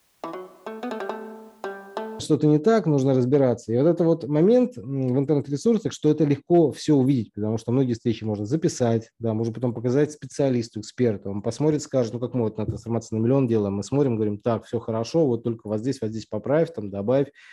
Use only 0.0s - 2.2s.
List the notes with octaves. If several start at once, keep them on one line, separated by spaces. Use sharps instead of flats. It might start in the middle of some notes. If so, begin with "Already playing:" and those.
E3
F#3
A3
B3
A3
G3
A3
G3
A3